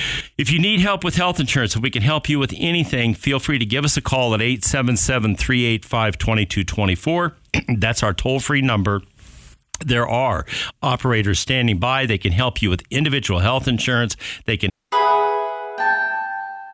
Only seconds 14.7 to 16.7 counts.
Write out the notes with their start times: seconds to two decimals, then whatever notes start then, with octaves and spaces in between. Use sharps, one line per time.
14.92 G#4 B4 E5 F#5
15.78 G5 A5